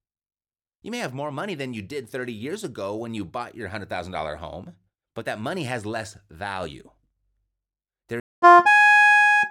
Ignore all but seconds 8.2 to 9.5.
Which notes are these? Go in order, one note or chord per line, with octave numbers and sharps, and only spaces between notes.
F4
G#5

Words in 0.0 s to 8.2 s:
You may have more money than you did 30 years ago when you bought your $100,000 home, but that money has less value. There